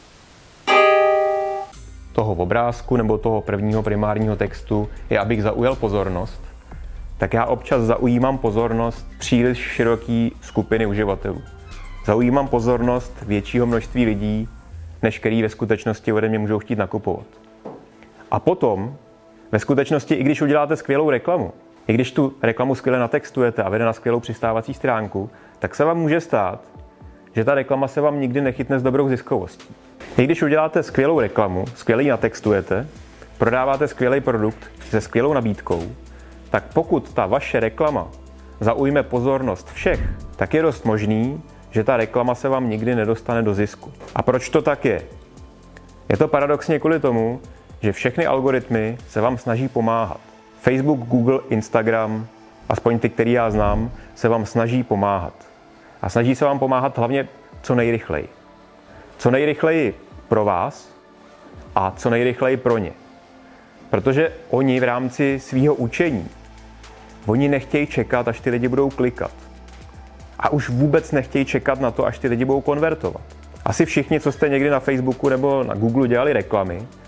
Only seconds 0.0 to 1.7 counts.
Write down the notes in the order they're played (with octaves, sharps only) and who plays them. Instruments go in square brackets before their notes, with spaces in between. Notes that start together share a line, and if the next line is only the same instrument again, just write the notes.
[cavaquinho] G4 G#4 D#5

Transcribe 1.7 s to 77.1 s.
toho obrázku nebo toho prvního primárního textu je, abych zaujal pozornost, tak já občas zaujímám pozornost příliš široký skupiny uživatelů. Zaujímám pozornost většího množství lidí, než který ve skutečnosti ode mě můžou chtít nakupovat. A potom, ve skutečnosti, i když uděláte skvělou reklamu, i když tu reklamu skvěle natextujete a vede na skvělou přistávací stránku, tak se vám může stát, že ta reklama se vám nikdy nechytne s dobrou ziskovostí. I když uděláte skvělou reklamu, skvěle ji natextujete, prodáváte skvělý produkt se skvělou nabídkou, tak pokud ta vaše reklama zaujme pozornost všech, tak je dost možný, že ta reklama se vám nikdy nedostane do zisku. A proč to tak je? Je to paradoxně kvůli tomu, že všechny algoritmy se vám snaží pomáhat. Facebook, Google, Instagram, aspoň ty, který já znám, se vám snaží pomáhat. A snaží se vám pomáhat hlavně co nejrychleji. Co nejrychleji pro vás a co nejrychleji pro ně. Protože oni v rámci svého učení, oni nechtějí čekat, až ty lidi budou klikat. A už vůbec nechtějí čekat na to, až ty lidi budou konvertovat. Asi všichni, co jste někdy na Facebooku nebo na Google dělali reklamy,